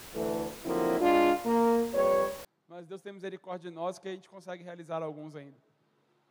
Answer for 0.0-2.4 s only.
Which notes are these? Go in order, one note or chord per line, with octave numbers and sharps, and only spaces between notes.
D2 E3 A3
D3 F3 F#3 A#3 C4 E4
G#3 D4 F4
A#3
F2 G3 B4 C#5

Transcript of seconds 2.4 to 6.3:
Mas Deus tem misericórdia de nós que a gente consegue realizar alguns ainda.